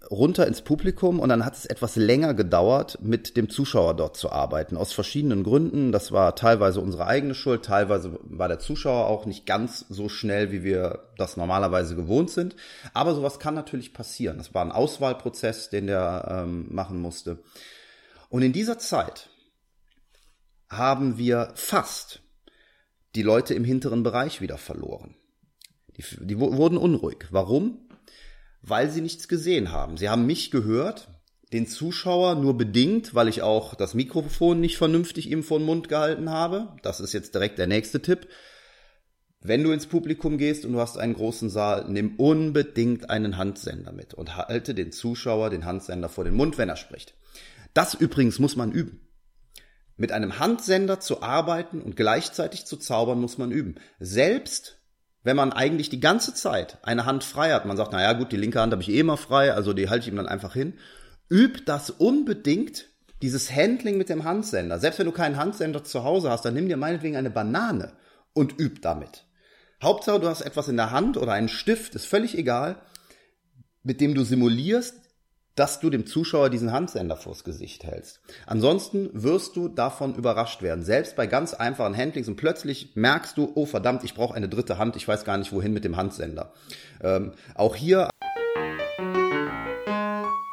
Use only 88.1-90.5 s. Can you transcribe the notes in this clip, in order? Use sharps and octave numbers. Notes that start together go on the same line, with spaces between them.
G5
A#4
D#2
D5
F#3
F#4
D3
A1
B4
G#3
C#6